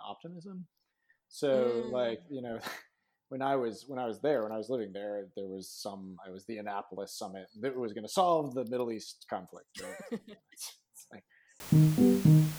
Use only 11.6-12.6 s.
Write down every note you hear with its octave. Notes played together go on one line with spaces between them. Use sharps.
D#3
G3 B3
D#3